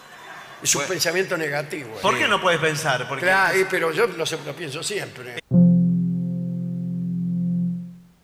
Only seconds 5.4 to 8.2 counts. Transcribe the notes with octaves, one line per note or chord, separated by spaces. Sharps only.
C3 F3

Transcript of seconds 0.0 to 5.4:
Es un pensamiento negativo. ¿Por qué no puedes pensar? Porque Claro, pero yo lo, sé- lo pienso siempre.